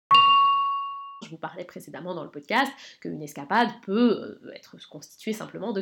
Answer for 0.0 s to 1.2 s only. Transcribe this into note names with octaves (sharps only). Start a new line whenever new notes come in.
C#6 F7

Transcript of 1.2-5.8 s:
Je vous parlais précédemment dans le podcast qu'une escapade peut euh, être constituée simplement de